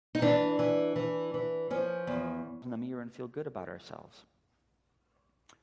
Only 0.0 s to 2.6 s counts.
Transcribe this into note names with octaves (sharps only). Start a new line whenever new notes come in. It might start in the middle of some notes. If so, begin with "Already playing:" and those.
D#4
E3 D4
E3
E3
E3
F3 C#4
E2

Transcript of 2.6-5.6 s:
in the mirror and feel good about ourselves.